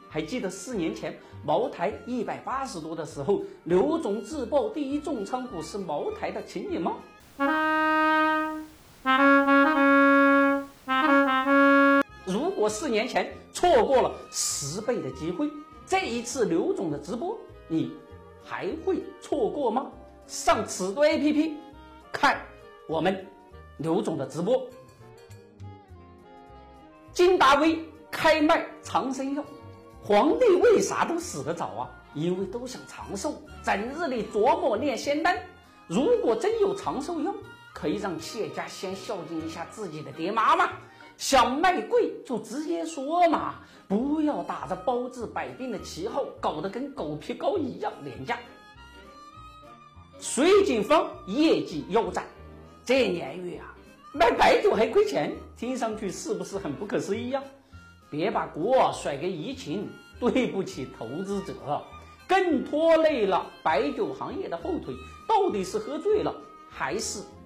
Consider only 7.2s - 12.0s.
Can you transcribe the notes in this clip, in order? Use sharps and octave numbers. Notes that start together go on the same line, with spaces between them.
C#4
D#4
C4
C#4
C#4
D#4
C#4
C4
D#4
C#4
C4
C#4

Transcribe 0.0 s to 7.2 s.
还记得四年前茅台一百八十多的时候，刘总自曝第一重仓股是茅台的情景吗？